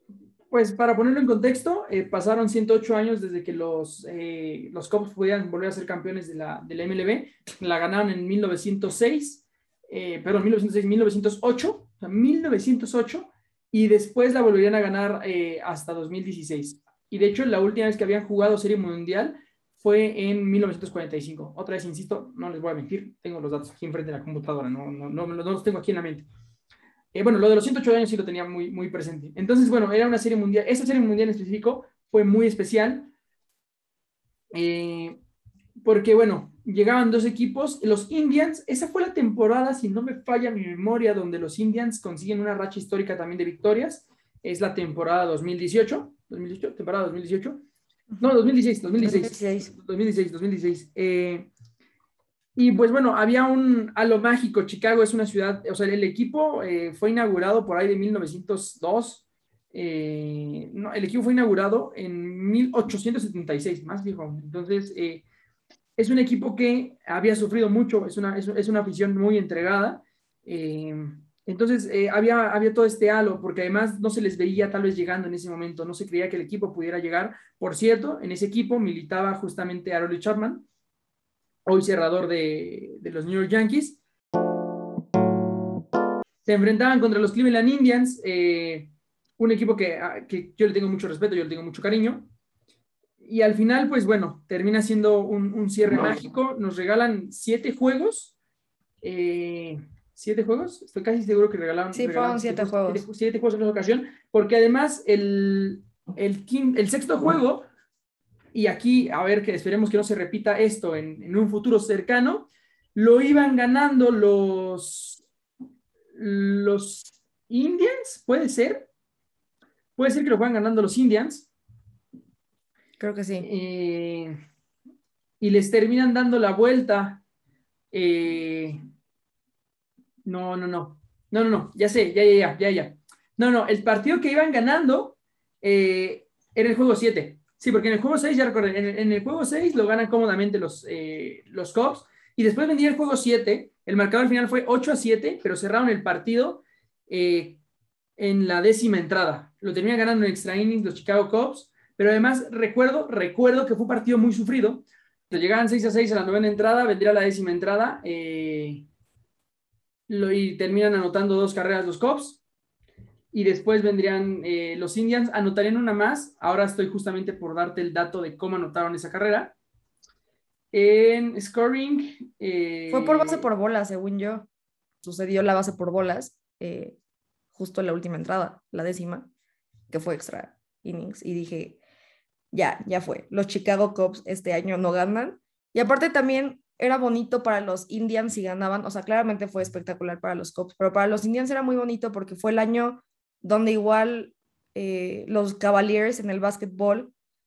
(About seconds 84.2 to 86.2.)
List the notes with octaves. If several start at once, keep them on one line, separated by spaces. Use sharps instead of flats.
F3 A3 D4 F#4
A2 F#3 A3 F4
G#3 B3 F4 A4 D5